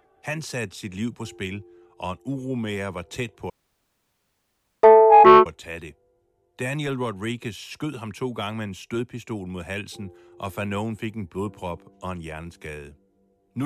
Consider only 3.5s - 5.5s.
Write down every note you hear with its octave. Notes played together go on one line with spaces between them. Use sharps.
A4 E5 A5
G#5
A3 F#4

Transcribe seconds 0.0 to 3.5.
Han satte sit liv på spil, og en uromager var tæt på